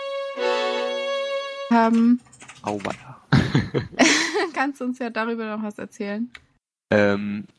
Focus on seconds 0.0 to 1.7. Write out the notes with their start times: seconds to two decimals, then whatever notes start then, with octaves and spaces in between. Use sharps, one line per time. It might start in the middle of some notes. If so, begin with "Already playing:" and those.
Already playing: C#5
0.37 B3 F#4 A4 C#5